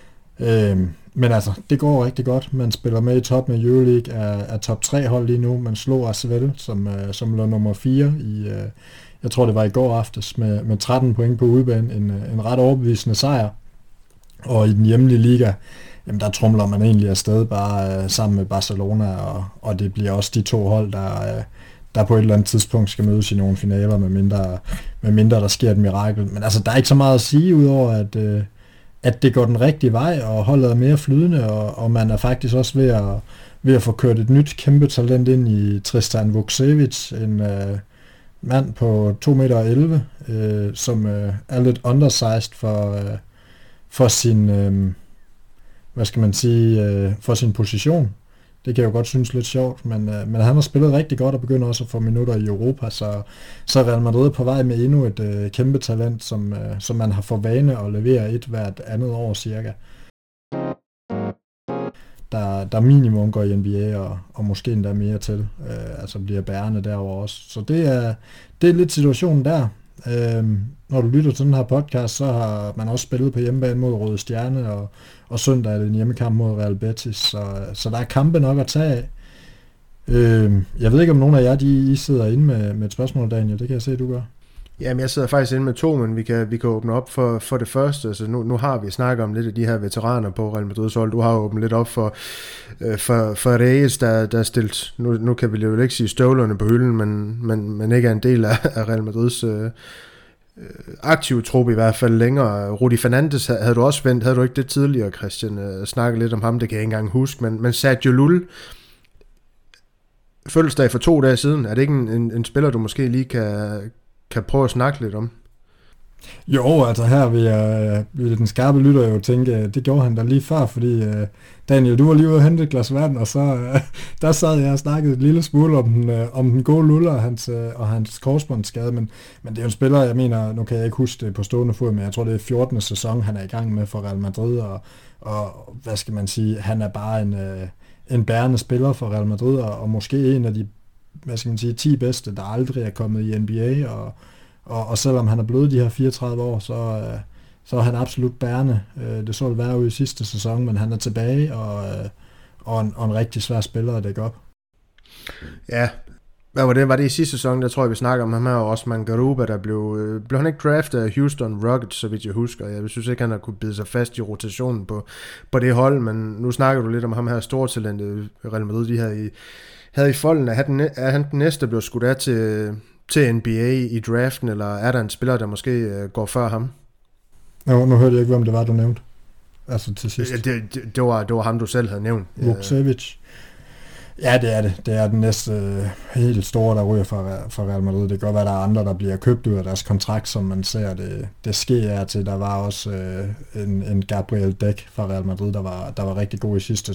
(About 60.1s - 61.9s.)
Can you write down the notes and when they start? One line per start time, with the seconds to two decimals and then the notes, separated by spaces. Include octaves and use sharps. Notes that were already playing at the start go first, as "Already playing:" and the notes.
60.52 C#3 F3 C4 D#4
61.10 G#2 F#3 A#3
61.68 C3 F3 A#3 C#4 G#4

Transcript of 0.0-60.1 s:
Øhm, men altså, det går rigtig godt. Man spiller med i top med Euroleague, er, er top 3 hold lige nu. Man slog Asvel, som, øh, som lå nummer 4 i, øh, jeg tror det var i går aftes, med, med 13 point på udebane. En, øh, en ret overbevisende sejr. Og i den hjemlige liga, jamen der trumler man egentlig afsted bare øh, sammen med Barcelona, og, og det bliver også de to hold, der, øh, der på et eller andet tidspunkt skal mødes i nogle finaler, med mindre, med mindre der sker et mirakel. Men altså, der er ikke så meget at sige, udover at, øh, at det går den rigtige vej, og holdet er mere flydende, og, og man er faktisk også ved at, ved at få kørt et nyt kæmpe talent ind i Tristan Vukcevic, en øh, mand på 2,11 meter, øh, som øh, er lidt undersized for, øh, for sin, øh, hvad skal man sige, øh, for sin position. Det kan jeg jo godt synes lidt sjovt, men, øh, men han har spillet rigtig godt og begynder også at få minutter i Europa, så, så Real Madrid på vej med endnu et øh, kæmpe talent, som, øh, som man har for vane at levere et hvert andet år cirka.